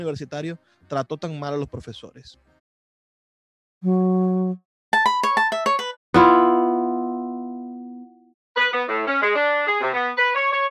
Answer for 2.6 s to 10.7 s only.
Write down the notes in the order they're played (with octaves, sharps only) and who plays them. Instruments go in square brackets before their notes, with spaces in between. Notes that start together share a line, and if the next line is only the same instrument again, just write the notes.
[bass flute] F#3
[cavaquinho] A5
B5
C#5
A5
E5
C#5
B4
[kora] B3 E4 F4
[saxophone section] B4
B3
A2
C#4
G#3
D4
G#4
C3
B3
B4
C#5
C#5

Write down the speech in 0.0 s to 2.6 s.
universitario trató tan mal a los profesores.